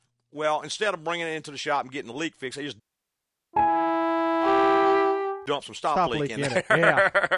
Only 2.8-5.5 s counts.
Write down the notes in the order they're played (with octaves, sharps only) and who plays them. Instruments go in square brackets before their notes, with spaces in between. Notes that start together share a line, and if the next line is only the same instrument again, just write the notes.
[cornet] E4 [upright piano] G#5
[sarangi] G4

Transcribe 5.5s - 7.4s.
dump some stop, Stop leak, leak in, in there. it. Yeah.